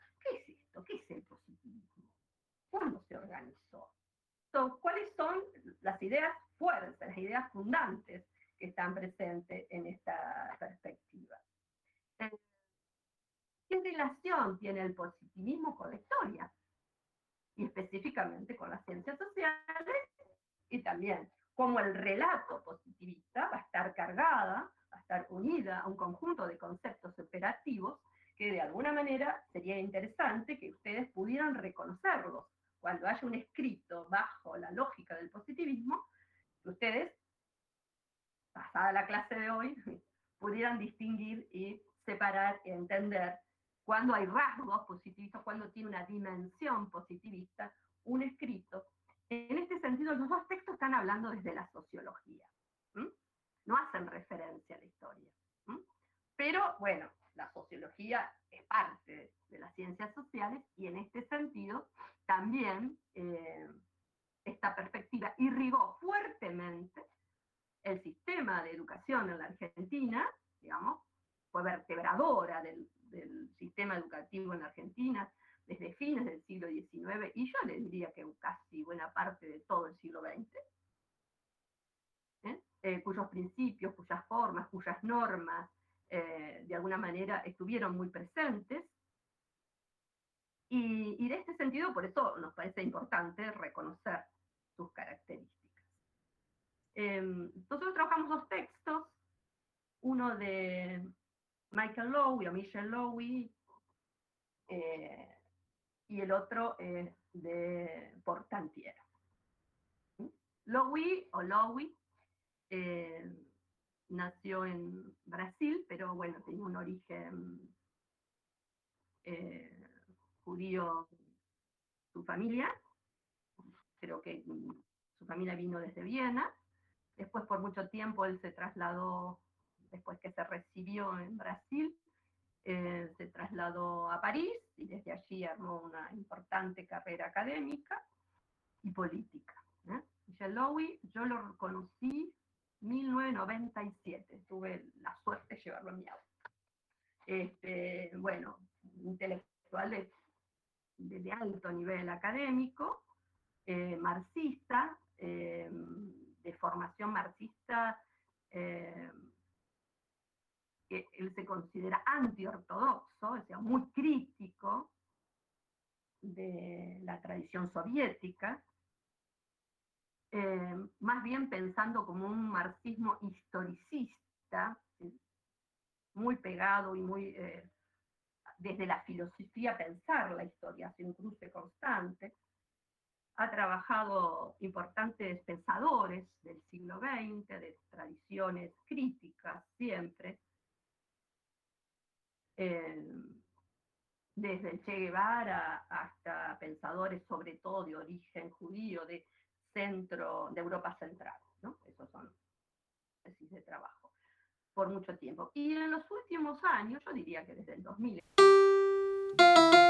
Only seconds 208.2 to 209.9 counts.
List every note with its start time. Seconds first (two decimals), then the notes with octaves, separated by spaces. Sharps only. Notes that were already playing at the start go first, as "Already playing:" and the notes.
208.38 G4
209.39 F4
209.56 E4
209.72 F4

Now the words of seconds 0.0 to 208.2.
¿qué es esto? ¿Qué es el positivismo? ¿Cuándo se organizó? ¿Cuáles son las ideas fuertes, las ideas fundantes que están presentes en esta perspectiva? Eh, ¿Qué relación tiene el positivismo con la historia? Y específicamente con las ciencias sociales y también cómo el relato positivista va a estar cargada, va a estar unida a un conjunto de conceptos operativos que de alguna manera sería interesante que ustedes pudieran reconocerlos cuando haya un escrito bajo la lógica del positivismo, que ustedes, pasada la clase de hoy, pudieran distinguir y separar y entender cuando hay rasgos positivistas, cuando tiene una dimensión positivista, un escrito. En este sentido, los dos textos están hablando desde la sociología, no hacen referencia a la historia. Pero bueno, la sociología es parte de las ciencias sociales y en este sentido también eh, esta perspectiva irrigó fuertemente el sistema de educación en la Argentina, digamos, fue vertebradora del, sistema educativo en la Argentina desde fines del siglo XIX y yo le diría que casi buena parte de todo el siglo XX, ¿eh? Eh, cuyos principios, cuyas formas, cuyas normas, eh, de alguna manera estuvieron muy presentes. Y, de este sentido, por eso nos parece importante reconocer sus características. Em, nosotros trabajamos dos textos, uno de Michael Lowy o Michelle Lowy, eh, y el otro de Portantier. Lowy o Lowy eh, nació en Brasil, pero bueno, tenía un origen eh, judío, su familia, creo que su familia vino desde Viena, después por mucho tiempo él se trasladó, después que se recibió en Brasil, eh, se trasladó a París y desde allí armó una importante carrera académica y política. ¿eh? Michel yo lo conocí 1997, tuve la suerte de llevarlo a mi auto. Este, bueno, intelectual de, alto nivel académico, eh, marxista, eh, de formación marxista él se considera antiortodoxo, o sea, muy crítico de la tradición soviética, eh, más bien pensando como un marxismo historicista, muy pegado y muy eh, desde la filosofía pensar la historia, hace un cruce constante. Ha trabajado importantes pensadores del siglo XX, de tradiciones críticas siempre, desde el Che Guevara hasta pensadores sobre todo de origen judío, de centro, de Europa Central, ¿no? Esos son tesis de trabajo, por mucho tiempo. Y en los últimos años, yo diría que desde el 2000